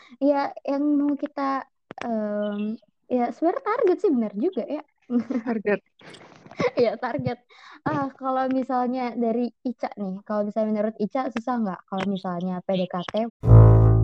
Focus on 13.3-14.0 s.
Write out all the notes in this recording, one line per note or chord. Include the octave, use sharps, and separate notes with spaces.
A1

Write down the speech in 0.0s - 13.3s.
Ya, yang mau kita um, ya sebenarnya target sih benar juga ya. Target. ya target. Ah, kalau misalnya dari Ica nih, kalau misalnya menurut Ica susah nggak kalau misalnya PDKT